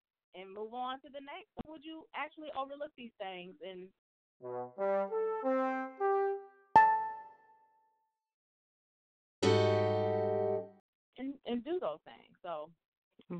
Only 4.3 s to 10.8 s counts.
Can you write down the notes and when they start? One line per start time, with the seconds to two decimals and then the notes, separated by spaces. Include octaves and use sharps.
4.42 B2
4.77 G3
5.10 A4
5.44 C4
6.00 G4
6.76 A5
9.42 G#2 G3 D#4 F#4 G4 A4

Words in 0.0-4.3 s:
and move on to the next, or would you actually overlook these things and